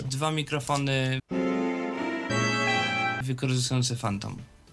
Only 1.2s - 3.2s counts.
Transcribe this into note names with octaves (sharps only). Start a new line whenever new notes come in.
F#3 G#3 C4 F4 A4
D4 E4 A#4
A#2 G#3 C#4 G#4 C#5 E5 G6
G2 F3 G5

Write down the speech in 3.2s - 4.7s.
wykorzystujące Phantom.